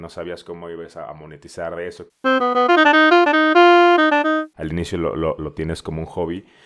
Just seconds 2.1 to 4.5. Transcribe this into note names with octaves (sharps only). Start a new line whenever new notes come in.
C4
B3
B3
F4
D#4
D4
D#4
F4
D4
D#4
F4
D#4
D4
D#4